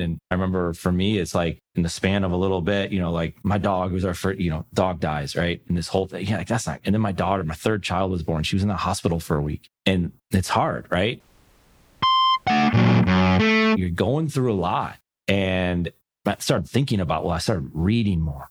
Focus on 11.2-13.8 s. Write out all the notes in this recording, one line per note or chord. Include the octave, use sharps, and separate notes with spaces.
C6
A3 F#5
A#2 F#3
F#2
A3